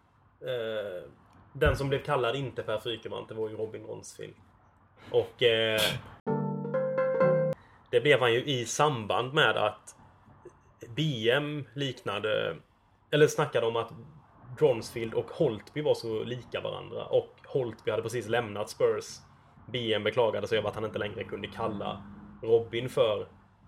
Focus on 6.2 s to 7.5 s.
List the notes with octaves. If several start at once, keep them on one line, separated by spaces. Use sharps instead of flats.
D3 G3 A#3 A4
A#4
C5
C5
A#4
D#3 F#3 A3 C5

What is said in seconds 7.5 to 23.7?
det blev han ju i samband med att BM liknade... Eller snackade om att Bronsfield och Holtby var så lika varandra. Och Holtby hade precis lämnat Spurs. BM beklagade sig över att han inte längre kunde kalla Robin för